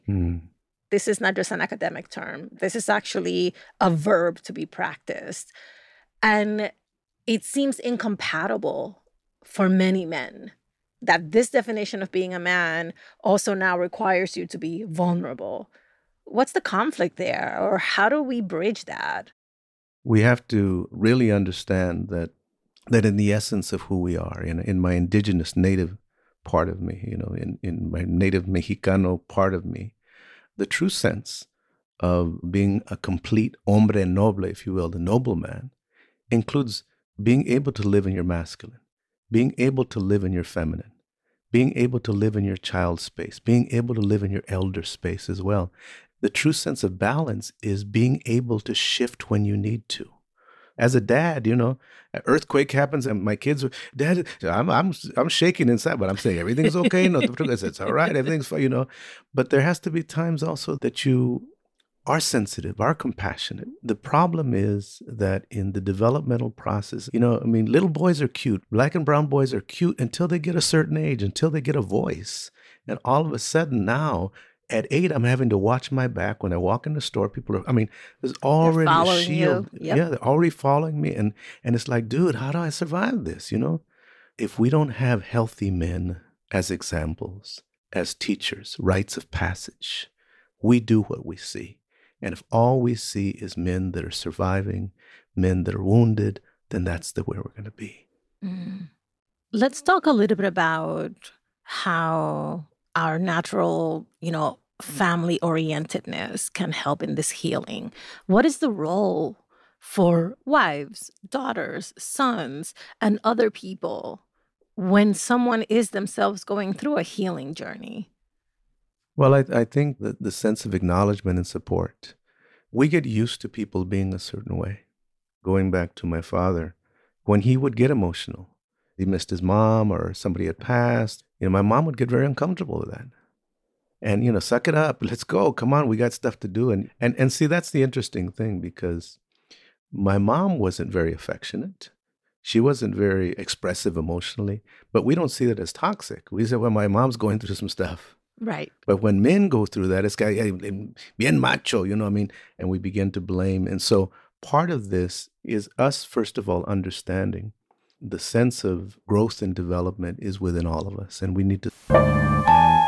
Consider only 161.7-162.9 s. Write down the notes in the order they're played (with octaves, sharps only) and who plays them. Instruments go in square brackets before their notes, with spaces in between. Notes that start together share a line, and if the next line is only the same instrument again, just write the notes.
[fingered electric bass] D2 G#2 [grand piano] C5 D5
[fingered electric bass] E2 [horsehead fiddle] G#5 [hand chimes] A5